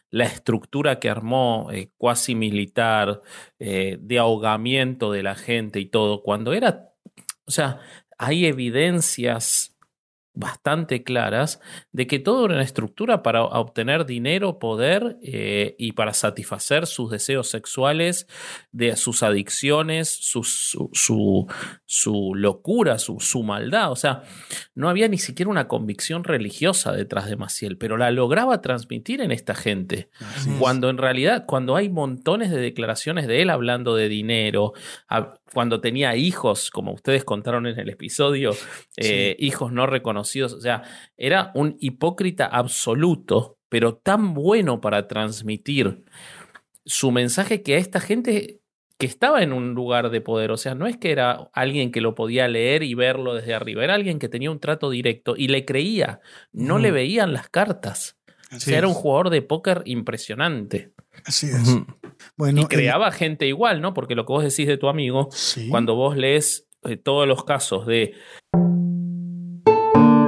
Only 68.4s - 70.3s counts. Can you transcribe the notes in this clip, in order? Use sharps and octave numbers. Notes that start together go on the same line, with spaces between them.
F3
A4
D3 A#3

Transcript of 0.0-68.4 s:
la estructura que armó eh, cuasi militar, eh, de ahogamiento de la gente y todo, cuando era, o sea, hay evidencias bastante claras de que todo era una estructura para obtener dinero, poder eh, y para satisfacer sus deseos sexuales, de sus adicciones, su, su, su, locura, su, su, maldad. O sea, no había ni siquiera una convicción religiosa detrás de Maciel, pero la lograba transmitir en esta gente. cuando en realidad, cuando hay montones de declaraciones de él hablando de dinero, cuando tenía hijos, como ustedes contaron en el episodio, eh, hijos no reconocidos, o sea, era un hipócrita absoluto, pero tan bueno para transmitir su mensaje que a esta gente que estaba en un lugar de poder, o sea, no es que era alguien que lo podía leer y verlo desde arriba, era alguien que tenía un trato directo y le creía, no le veían las cartas. o sea, era un jugador de póker impresionante. Así es. Bueno, y creaba gente igual, ¿no? Porque lo que vos decís de tu amigo, cuando vos lees eh, todos los casos de